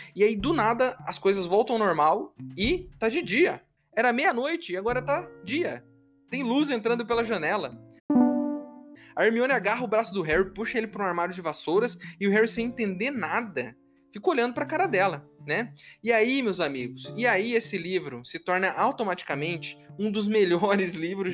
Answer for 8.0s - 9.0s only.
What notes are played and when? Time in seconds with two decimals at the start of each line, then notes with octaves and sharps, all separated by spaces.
8.10 D4
8.15 B3
8.20 D4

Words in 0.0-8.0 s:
E aí do nada as coisas voltam ao normal e tá de dia. Era meia-noite e agora tá dia. Tem luz entrando pela janela.